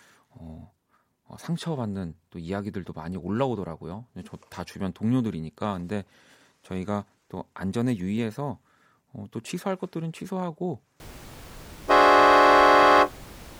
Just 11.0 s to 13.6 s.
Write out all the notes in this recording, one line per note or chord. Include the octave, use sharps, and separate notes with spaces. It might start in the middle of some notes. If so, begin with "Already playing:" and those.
D4 F#4 G#4 C5 D#5 E5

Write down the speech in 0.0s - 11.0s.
어, 어 상처받는 또 이야기들도 많이 올라오더라고요. 저 다 주변 동료들이니까. 근데 저희가 또 안전에 유의해서 어, 또 취소할 것들은 취소하고